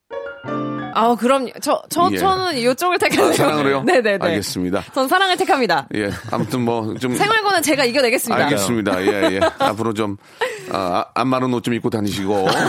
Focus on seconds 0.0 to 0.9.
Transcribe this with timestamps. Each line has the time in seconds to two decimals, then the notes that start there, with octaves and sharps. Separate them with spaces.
0.11 A#4 C#5
0.26 F6
0.44 C3 F3 A3 D4 D5
0.78 F#5 G#6